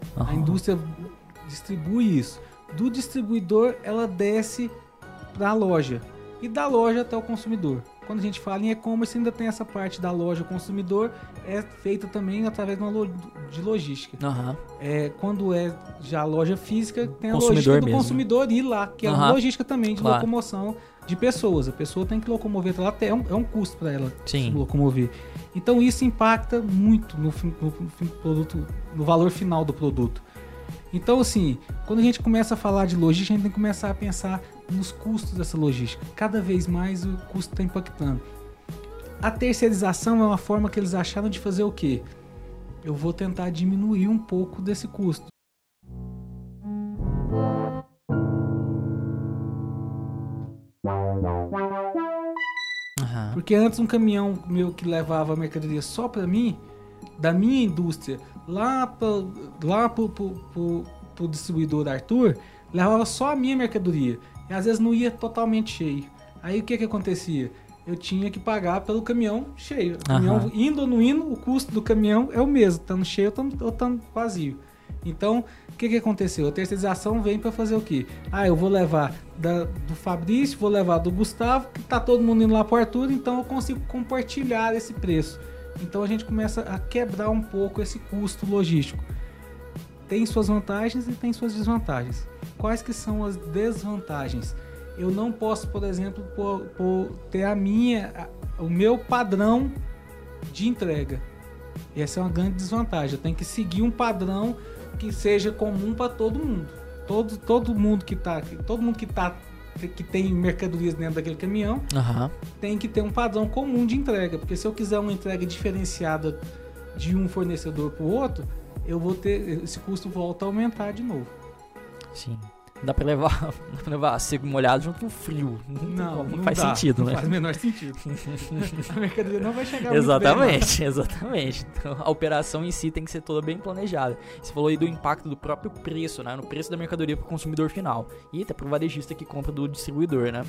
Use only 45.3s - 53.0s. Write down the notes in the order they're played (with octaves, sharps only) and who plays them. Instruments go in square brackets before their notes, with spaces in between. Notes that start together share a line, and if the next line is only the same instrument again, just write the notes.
[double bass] B1
G#3
[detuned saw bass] D#1 [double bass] B1 C#3
[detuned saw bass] A2 [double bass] D#3 C4
[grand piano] F#1 A2 D#4 F6
[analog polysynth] G2
F2
G3
G3
E4
B5
B6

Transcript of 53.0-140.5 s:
Uhum. Porque antes um caminhão meu que levava a mercadoria só para mim, da minha indústria, lá para lá pro, pro, pro, pro distribuidor Arthur, levava só a minha mercadoria. E às vezes não ia totalmente cheio. Aí o que que acontecia? Eu tinha que pagar pelo caminhão cheio. O caminhão Aham. indo ou não indo, o custo do caminhão é o mesmo, estando cheio ou estando- vazio. Então, o que, que aconteceu? A terceirização vem para fazer o quê? Ah, eu vou levar da- do Fabrício, vou levar do Gustavo, que tá todo mundo indo lá pro Arthur, então eu consigo compartilhar esse preço. Então a gente começa a quebrar um pouco esse custo logístico. Tem suas vantagens e tem suas desvantagens. Quais que são as desvantagens? Eu não posso, por exemplo, pôr- pôr- ter a minha, a- o meu padrão de entrega. Essa é uma grande desvantagem. Eu tenho que seguir um padrão que seja comum para todo mundo. Todo, todo mundo que tá, todo mundo que tá que tem mercadorias dentro daquele caminhão Aham. tem que ter um padrão comum de entrega, porque se eu quiser uma entrega diferenciada de um fornecedor para o outro, eu vou ter esse custo volta a aumentar de novo. Sim. Dá pra levar, dá pra levar seco molhado junto com frio. Não, não faz dá, sentido, não né? Faz o menor sentido. a mercadoria não vai chegar muito bem, Exatamente, exatamente. Então, a operação em si tem que ser toda bem planejada. Você falou aí do impacto do próprio preço, né? No preço da mercadoria para o consumidor final. E até para o varejista que compra do distribuidor, né?